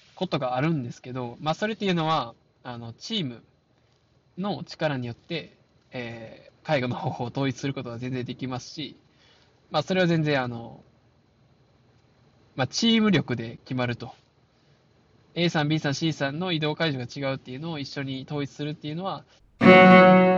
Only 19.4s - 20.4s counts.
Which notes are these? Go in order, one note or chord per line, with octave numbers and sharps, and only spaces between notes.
F#3